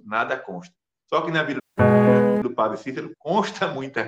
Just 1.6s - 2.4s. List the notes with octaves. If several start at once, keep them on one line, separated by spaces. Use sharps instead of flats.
B2 G#3
B3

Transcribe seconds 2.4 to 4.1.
do Padre Cícero consta muita